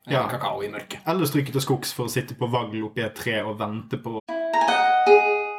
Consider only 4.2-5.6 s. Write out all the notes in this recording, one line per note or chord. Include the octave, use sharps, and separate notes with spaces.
E4
A#5
G#5
D#5 F#5
G#4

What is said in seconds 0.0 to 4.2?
Eller Ja. kakao i mørket. Eller stryke til skogs for å sitte på vagl oppi et tre og vente på